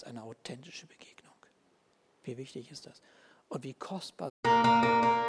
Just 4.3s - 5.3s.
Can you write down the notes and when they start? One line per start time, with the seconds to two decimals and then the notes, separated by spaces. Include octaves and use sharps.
4.45 A#3
4.64 A#3
4.83 A#3
5.03 A#3